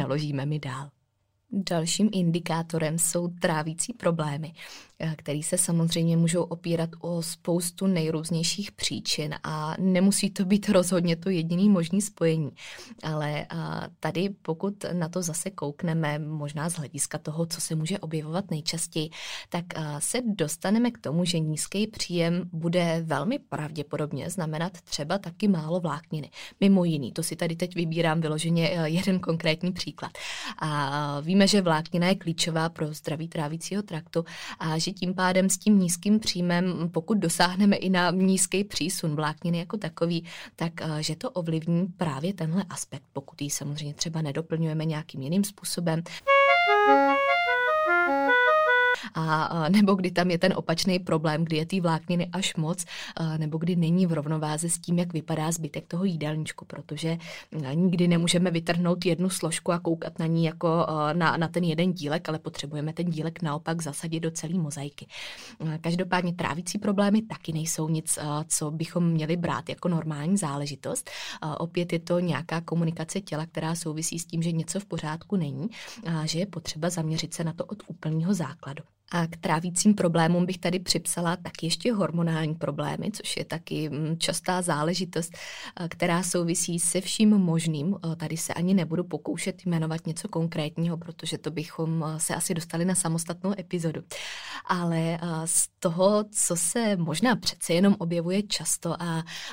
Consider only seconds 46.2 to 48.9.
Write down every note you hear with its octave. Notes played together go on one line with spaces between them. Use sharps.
C#5
F5
G#4
C#4
C#5
F5
B4
D#5
F4
C#4
B4
D#5
B4